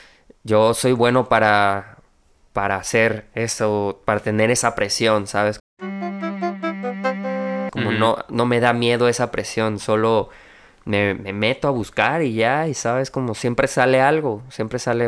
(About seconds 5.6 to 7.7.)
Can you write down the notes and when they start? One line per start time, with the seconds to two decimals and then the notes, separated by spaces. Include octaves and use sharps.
5.81 G3 F#4
6.02 F4
6.22 E4
6.42 F4
6.63 G3 E4
6.84 B3
7.04 C4
7.24 C4